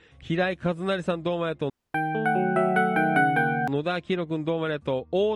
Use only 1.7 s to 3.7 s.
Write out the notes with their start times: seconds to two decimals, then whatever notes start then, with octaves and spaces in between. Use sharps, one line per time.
1.94 D#3 G5
2.15 A3
2.26 F#5
2.35 F#3
2.56 F#3 E5
2.76 A3 F#5
2.96 D#3 G5
3.16 C#3 F#5
3.36 A#3 G5